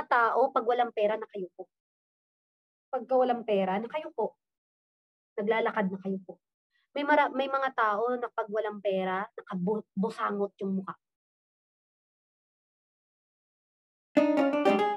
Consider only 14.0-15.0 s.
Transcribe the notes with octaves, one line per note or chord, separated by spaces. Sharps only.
D4 D#4
C#4 D4 F4
D4
G3 G#3 C#4 D4 G4
G#4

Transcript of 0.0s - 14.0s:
tao, pag walang pera, nakayupo. Pagka walang pera, nakayupo. Naglalakad na kayo po. May, mara- may mga tao na pag walang pera, nakabusangot yung mukha.